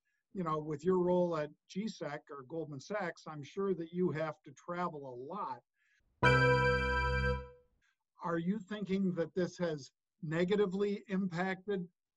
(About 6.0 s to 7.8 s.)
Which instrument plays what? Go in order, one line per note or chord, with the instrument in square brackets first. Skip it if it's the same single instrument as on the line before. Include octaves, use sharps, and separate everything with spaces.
[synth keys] C2 B4 E6 G6 D7